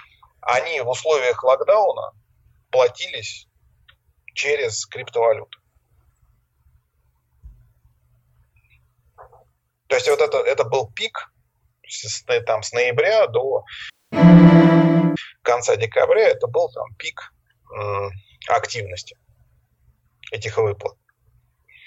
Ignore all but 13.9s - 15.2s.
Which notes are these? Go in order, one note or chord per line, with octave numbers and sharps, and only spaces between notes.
E3 F3 D4 E4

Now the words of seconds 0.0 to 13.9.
они в условиях локдауна платились через криптовалюту. То есть вот это, это был пик с, там, с ноября до